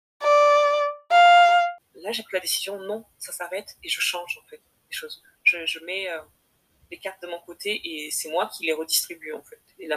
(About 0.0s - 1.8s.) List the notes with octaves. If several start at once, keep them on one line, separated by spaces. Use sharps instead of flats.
D5
F5